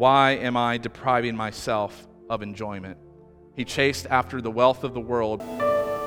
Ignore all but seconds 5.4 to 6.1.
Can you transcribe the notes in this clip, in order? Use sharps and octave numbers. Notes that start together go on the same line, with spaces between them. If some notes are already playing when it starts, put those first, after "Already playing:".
Already playing: B3 E4 A4 E5
D5